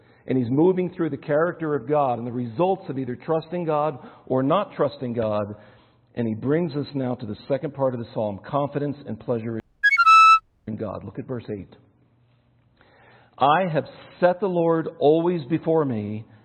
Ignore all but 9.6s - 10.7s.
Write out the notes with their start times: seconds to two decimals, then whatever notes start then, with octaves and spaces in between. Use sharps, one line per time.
9.84 G#6
9.91 C#7
9.98 F6
10.05 E6